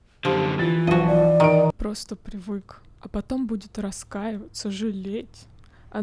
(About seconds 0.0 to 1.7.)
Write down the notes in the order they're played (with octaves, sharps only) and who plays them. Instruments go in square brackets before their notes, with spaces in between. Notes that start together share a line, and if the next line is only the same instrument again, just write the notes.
[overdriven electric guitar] F#2 D3 [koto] F3 [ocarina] G4
[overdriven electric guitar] E3 [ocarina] F4 [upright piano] A6
[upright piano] B1 F3 [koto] F#4 D#5
[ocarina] D5
[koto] D#3 [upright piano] A#5 D7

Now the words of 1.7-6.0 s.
просто привык, а потом будет раскаиваться, жалеть. А